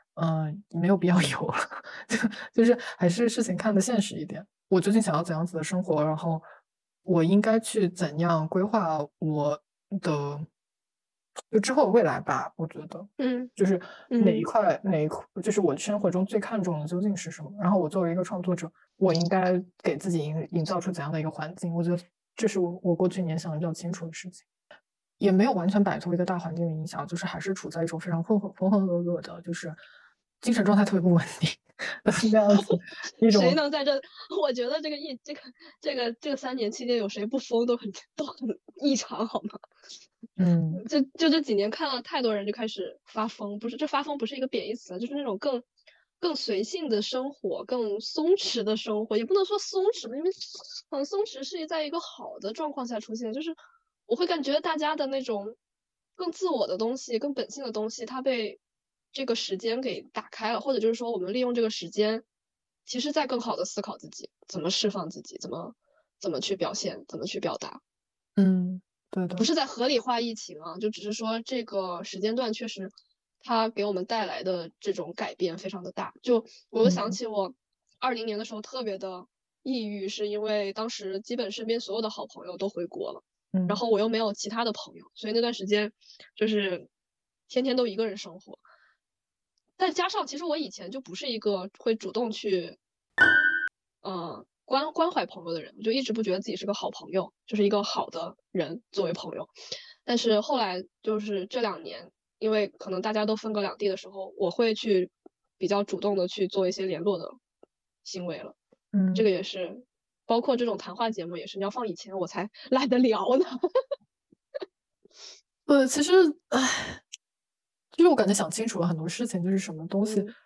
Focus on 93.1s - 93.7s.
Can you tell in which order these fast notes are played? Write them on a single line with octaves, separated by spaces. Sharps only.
A6 F#6 G6